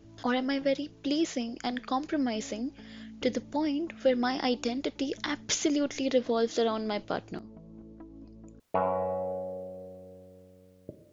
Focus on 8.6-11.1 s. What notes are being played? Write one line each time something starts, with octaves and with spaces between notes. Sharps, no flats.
F#2 F#3 A#4 B4 E5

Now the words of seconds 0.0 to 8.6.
or am I very pleasing and compromising to the point where my identity absolutely revolves around my partner?